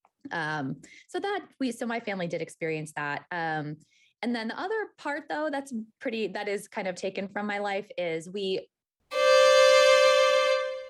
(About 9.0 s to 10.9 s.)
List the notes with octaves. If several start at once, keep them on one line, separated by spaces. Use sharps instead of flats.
C5 D5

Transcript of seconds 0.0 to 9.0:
um so that we so my family did experience that um and then the other part though that's pretty that is kind of taken from my life is we